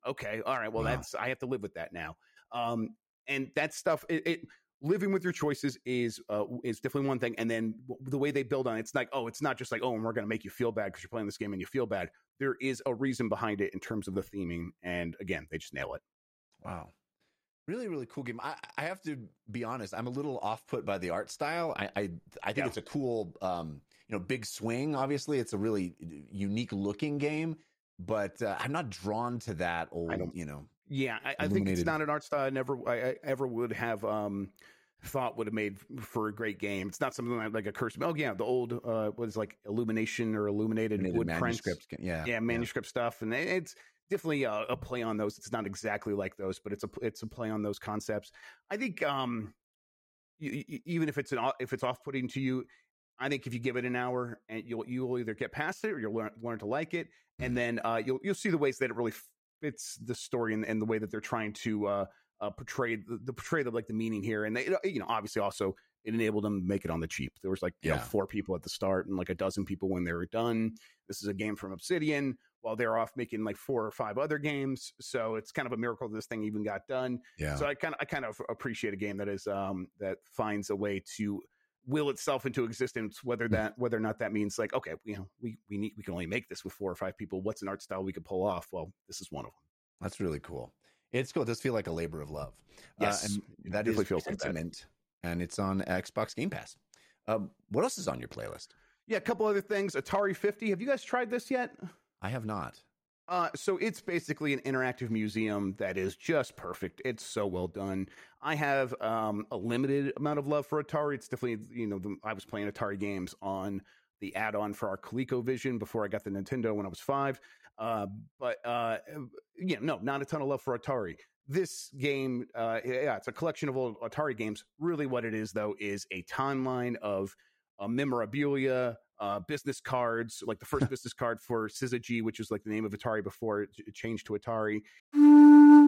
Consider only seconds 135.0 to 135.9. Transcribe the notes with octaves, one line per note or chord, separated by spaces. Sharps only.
D4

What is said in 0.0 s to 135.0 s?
Okay, all right. Well, Wow. that's I have to live with that now. Um, and that stuff, it, it living with your choices is uh, is definitely one thing. And then the way they build on it, it's like, oh, it's not just like, oh, and we're going to make you feel bad because you're playing this game and you feel bad. There is a reason behind it in terms of the theming. And again, they just nail it. Wow. Really, really cool game. I, I have to be honest. I'm a little off put by the art style. I, I, I think Yeah. it's a cool, um, you know, big swing. Obviously, it's a really unique looking game, but uh, I'm not drawn to that old, I don't- you know. Yeah, I, I think it's not an art style I never I, I ever would have um thought would have made for a great game. It's not something like, like a curse. Oh yeah, the old uh what is like illumination or illuminated Illuminated wood prints. manuscript. Yeah, Yeah, manuscript stuff, and it's definitely a, a play on those. It's not exactly like those, but it's a it's a play on those concepts. I think um you, you- even if it's an o- if it's off putting to you. I think if you give it an hour, and you'll you'll either get past it or you'll learn learn to like it, and then uh, you'll you'll see the ways that it really fits the story and, and the way that they're trying to uh, uh, portray the, the portray the like the meaning here. And they, you know, obviously also it enabled them to make it on the cheap. There was like you know four people at the start and like a dozen people when they were done. This is a game from Obsidian while they're off making like four or five other games. So it's kind of a miracle this thing even got done. yeah. So I kind of I kind of appreciate a game that is um that finds a way to will itself into existence whether Hmm. that whether or not that means like okay you know we we need we can only make this with four or five people what's an art style we could pull off well this is one of them That's really cool. It's cool. It does feel like a labor of love. Yes. uh, and that Definitely is feels like Pentiment, and it's on Xbox Game Pass. Um, what else is on your playlist? yeah a couple other things Atari 50 have you guys tried this yet I have not. Uh, so it's basically an interactive museum that is just perfect. It's so well done. I have um, a limited amount of love for Atari. It's definitely you know the, I was playing Atari games on the add-on for our ColecoVision before I got the Nintendo when I was five. Uh, but uh, yeah, no, not a ton of love for Atari. this game, uh, yeah, it's a collection of old Atari games. Really, what it is though is a timeline of uh, memorabilia, uh, business cards, like the first business card for Syzygy, which was like the name of Atari before it, changed to Atari,